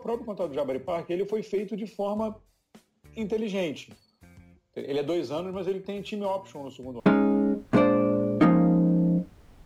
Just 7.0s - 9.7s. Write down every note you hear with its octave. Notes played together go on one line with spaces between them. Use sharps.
G#3 C#4 D#4
A#2 G#3 D4 C5 D5
F3 G#3 A#3 C#4 D#4